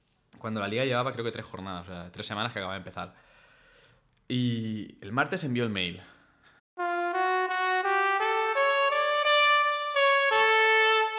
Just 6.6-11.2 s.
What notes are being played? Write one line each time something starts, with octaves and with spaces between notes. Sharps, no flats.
F4
F#4
F#4
G4
A4
C#5
D5
D5
C#5
A4